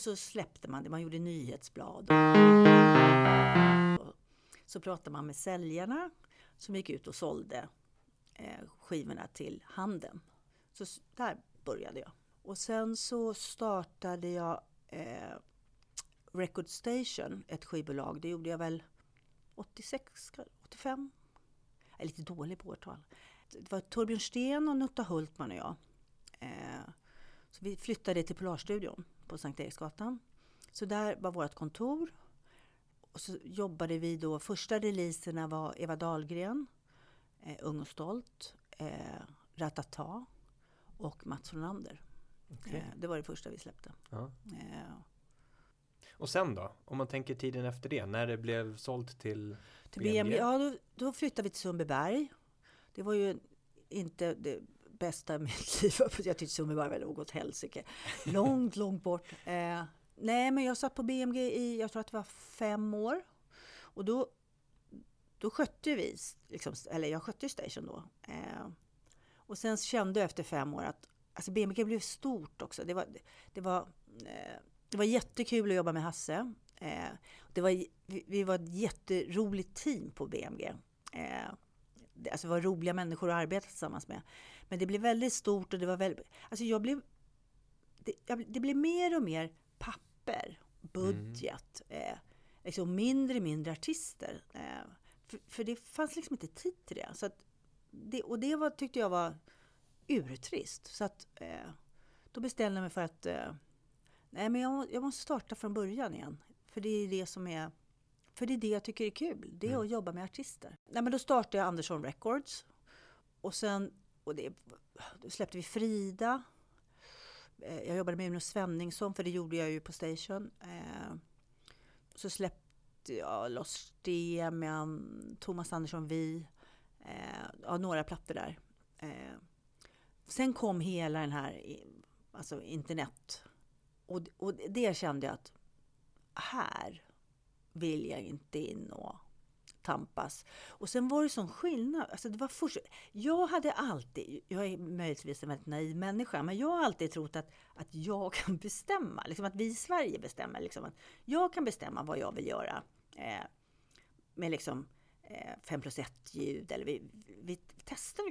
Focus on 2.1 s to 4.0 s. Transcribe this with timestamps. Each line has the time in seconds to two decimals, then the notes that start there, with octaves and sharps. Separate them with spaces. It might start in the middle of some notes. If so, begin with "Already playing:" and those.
Already playing: D#3
2.34 G#3
2.65 D#3
2.95 C3
3.25 C2
3.55 F3